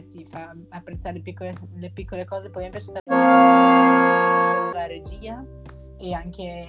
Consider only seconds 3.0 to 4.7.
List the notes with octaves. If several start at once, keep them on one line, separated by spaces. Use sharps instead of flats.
F3 A#3 C4 C#5 F5